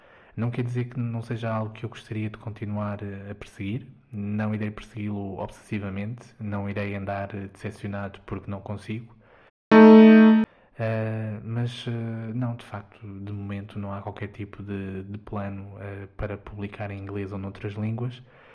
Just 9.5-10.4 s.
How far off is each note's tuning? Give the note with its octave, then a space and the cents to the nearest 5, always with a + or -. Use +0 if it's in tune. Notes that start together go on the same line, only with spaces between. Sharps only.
A3 +0 D#4 +0